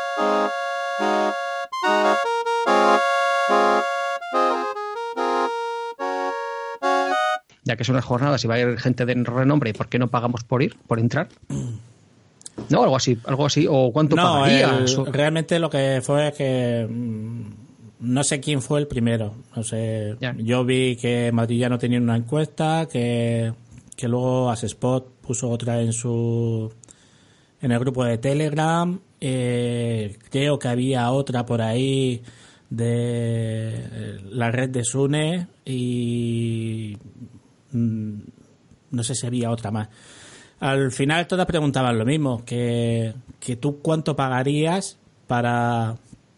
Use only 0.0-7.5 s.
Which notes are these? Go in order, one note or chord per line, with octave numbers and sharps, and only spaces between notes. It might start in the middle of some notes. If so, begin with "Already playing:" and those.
Already playing: C#5 F5
G#3 C4 D#4 G#4
G#3 D#4 F#4
C6
G#3 D#4 F#4 F#5 A#5
C#5 F5
A#4
A#4
G#3 C4 F4 G#4 C#5 F5
G#3 C4 F4 G#4
F5
C4 F4 G#4 C5 D#5
A#4
G#4 C5
G#4
A#4
C4 F4 G#4 A#4
C#4 F#4 A#4 C#5
C#4 F#4 C#5 F5
G#5
D#5 F#5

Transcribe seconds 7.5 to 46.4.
ya que son las jornadas y va a ir gente de renombre, ¿por qué no pagamos por ir, por entrar? No, algo así, algo así. ¿O cuánto no, pagarías? el- realmente lo que fue que mm, no sé quién fue el primero. No sé, yo vi que Madrid ya no tenía una encuesta, que, que luego Asespot puso otra en su en el grupo de Telegram. eh, creo que había otra por ahí de la red de Sune y mm, no sé si había otra más. Al final todas preguntaban lo mismo, que, que tú cuánto pagarías para,